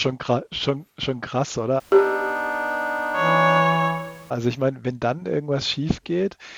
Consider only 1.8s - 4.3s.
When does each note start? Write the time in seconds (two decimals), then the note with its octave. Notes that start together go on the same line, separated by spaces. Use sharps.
1.92 B3 D4 D#4 G4
3.16 E3 C#5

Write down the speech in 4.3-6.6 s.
Also ich meine, wenn dann irgendwas schief geht,